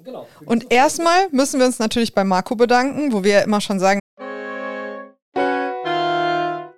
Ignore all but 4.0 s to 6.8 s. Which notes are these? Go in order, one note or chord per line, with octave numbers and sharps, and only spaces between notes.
G#3 C4 C#5
C#4 F#4 B4
D#3 F4 E5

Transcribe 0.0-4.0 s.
Genau. Und erstmal müssen wir uns natürlich bei Marco bedanken, wo wir ja immer schon sagen,